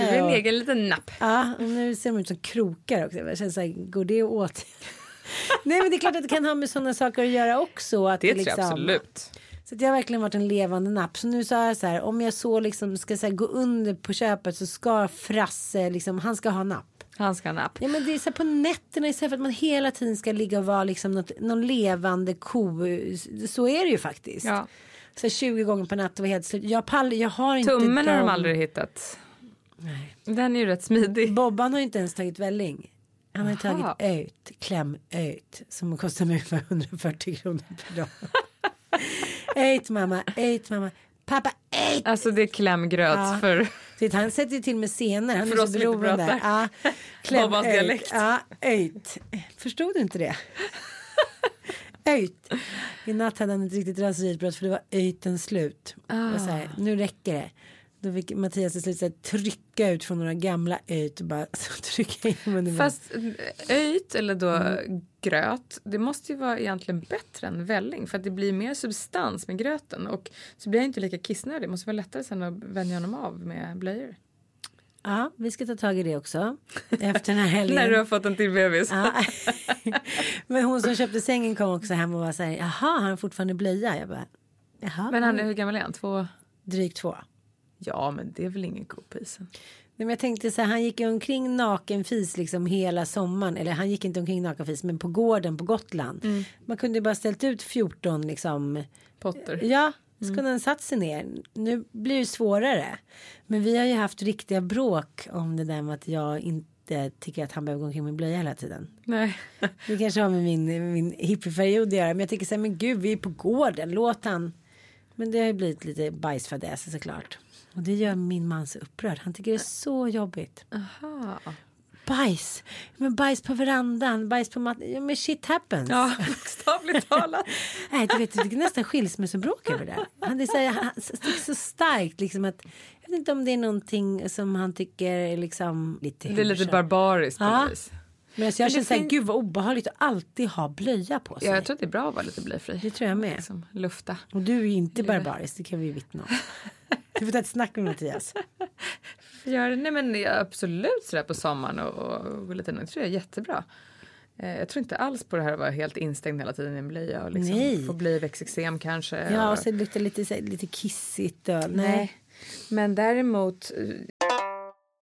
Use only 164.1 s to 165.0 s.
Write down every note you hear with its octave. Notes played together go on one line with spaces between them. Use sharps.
F3
B3
G3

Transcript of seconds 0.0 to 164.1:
Du vill och, en egen liten napp. Ja, och nu ser de ut som krokar också. Jag känner så här, går det åt? Nej men det är klart att det kan ha med sådana saker att göra också. Att Det tror liksom, jag absolut. Så jag har verkligen varit en levande napp. Så nu sa jag så här, om jag så liksom ska så här, gå under på köpet så ska Frasse, liksom, han ska ha napp. Han ska ha napp. Ja men det är så här på nätterna istället för att man hela tiden ska ligga och vara liksom något, någon levande ko. Så är det ju faktiskt. Ja. Så här 20 gånger per natt var helt slut. Jag, pall, jag har inte Tummen har de aldrig hittat. Den är ju rätt smidig. Bobban har ju inte ens tagit välling. Han har ju Jaha. tagit öjt, klämöjt. Som kostar mig ungefär 140 kronor per dag. öjt mamma, öjt mamma. Pappa öjt. Alltså det är klämgröt Ja. för Titta, han sätter ju till med scener. Han För är oss så beroende. Ja. Kläm, dialekt. Ja, öjt. Förstod du inte det? öjt. I natt hade han ett riktigt raseriutbrott för det var öjten slut. Ah. Så här, nu räcker det. Då fick Mattias till slut så här, trycka ut från några gamla öjt och bara så trycka in munnen. Fast eh, öjt eller då Mm. gröt, det måste ju vara egentligen bättre än välling. För att det blir mer substans med gröten. Och så blir jag inte lika kissnödig. Det måste vara lättare sen att vänja honom av med blöjor. Ja, vi ska ta tag i det också. Efter den här helgen. När du har fått en till bebis. Ja. Men hon som köpte sängen kom också hem och var så här, jaha, har han fortfarande blöja? Jag bara, jaha. Men han är, hur gammal är han? Två? Drygt två. Ja, men det är väl ingen ko på isen. Nej, men jag tänkte så här, han gick ju omkring nakenfis liksom hela sommaren. Eller han gick inte omkring nakenfis, men på gården på Gotland. Man kunde ju bara ställt ut 14 liksom. Potter. Ja, så kunde han satt sig ner. Nu blir det svårare. Men vi har ju haft riktiga bråk om det där med att jag inte tycker att han behöver gå omkring med blöja hela tiden. Nej. Det kanske har med min, min hippieperiod att göra. Men jag tycker så här, men gud vi är på gården, låt han. Men det har ju blivit lite bajsfadäser såklart. Och det gör min man så upprörd. Han tycker det är så jobbigt. Aha. Bajs, men bajs på verandan, bajs på mattan. Ja, men shit happens. Ja, bokstavligt talat. Nej, du vet, det är nästan skilsmässobråk över det. Han så, här, han sticker så starkt liksom att jag vet inte om det är någonting som han tycker är liksom lite Det är lite barbariskt på Ja. vis. Men alltså, jag känner så här, fin- gud vad obehagligt att alltid ha blöja på sig. Ja, jag tror att det är bra att vara lite blyfri. Det tror jag med. Liksom, lufta. Och du är ju inte barbarisk, det kan vi vittna om. Du får ta ett snack med Mattias. Gör det. Nej men absolut sådär på sommaren och, och gå lite Det tror jag är jättebra. Eh, jag tror inte alls på det här att vara helt instängd hela tiden i en blöja och liksom Nej. få bli växteksem kanske. Ja, och, och så luktar lite, lite kissigt. Och, nej. nej. Men däremot,